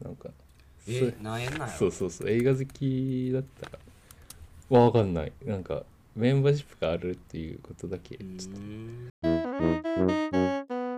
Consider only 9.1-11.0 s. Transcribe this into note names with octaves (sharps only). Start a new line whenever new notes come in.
E2 E4
B3
C#4
E2 D#4
E4
F#2
D#4
F#2 C#4
B3